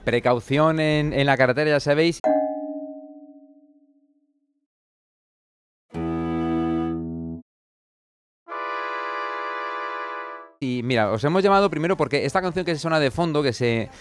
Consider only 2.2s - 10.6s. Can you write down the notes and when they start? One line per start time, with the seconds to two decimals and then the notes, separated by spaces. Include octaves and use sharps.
2.24 C#4 D4 D#5 F#5
5.94 E2 B3 E4
8.49 E4 F4 G#4 B4 D5